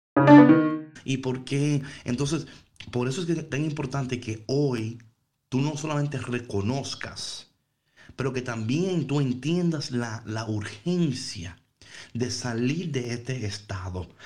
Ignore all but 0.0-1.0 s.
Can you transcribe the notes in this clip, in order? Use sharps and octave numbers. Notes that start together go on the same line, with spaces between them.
C#3
D4
B3
D#3